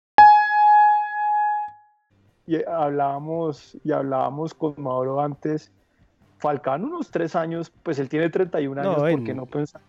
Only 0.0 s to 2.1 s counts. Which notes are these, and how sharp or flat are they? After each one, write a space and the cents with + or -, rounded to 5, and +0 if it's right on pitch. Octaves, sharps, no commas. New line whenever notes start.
G#5 +15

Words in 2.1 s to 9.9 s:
Y hablábamos y hablábamos con Mauro antes. Falcao en unos tres años, pues él tiene 31 años, No, en- porque no pensar